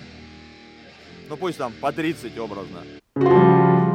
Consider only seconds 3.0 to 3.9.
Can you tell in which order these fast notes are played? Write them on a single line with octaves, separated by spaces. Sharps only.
C#3 F#4 F4 F3 G3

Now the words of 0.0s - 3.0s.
ну пусть там по 30 образно,